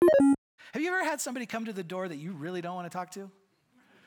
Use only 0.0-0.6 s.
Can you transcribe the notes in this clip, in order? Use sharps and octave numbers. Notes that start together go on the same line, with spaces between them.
F4
D#5
C#5
C#4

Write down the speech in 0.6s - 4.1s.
Have you ever had somebody come to the door that you really don't want to talk to?